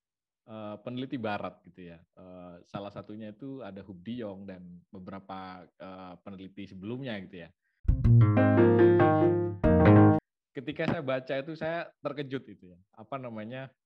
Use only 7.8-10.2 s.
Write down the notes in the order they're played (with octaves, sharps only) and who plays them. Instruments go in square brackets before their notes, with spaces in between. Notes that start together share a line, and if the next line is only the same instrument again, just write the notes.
[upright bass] C3
A#2
G#2
[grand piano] G#3 C4
F3 A#3
F3
D#3
F3
[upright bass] F2 [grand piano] A#3 D#4
[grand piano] D#3
[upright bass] G#2
[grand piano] D#3